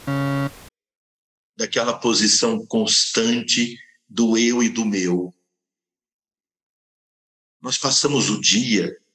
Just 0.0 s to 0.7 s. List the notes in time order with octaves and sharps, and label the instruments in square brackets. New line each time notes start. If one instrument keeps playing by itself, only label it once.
[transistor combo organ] C#3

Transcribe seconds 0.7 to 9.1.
daquela posição constante do eu e do meu. Nós passamos o dia